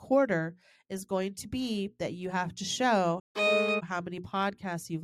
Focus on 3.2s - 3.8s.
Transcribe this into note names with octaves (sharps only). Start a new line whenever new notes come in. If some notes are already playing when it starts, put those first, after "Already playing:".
G#3 D#5
A3
G#3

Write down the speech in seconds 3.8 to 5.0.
how many podcasts you've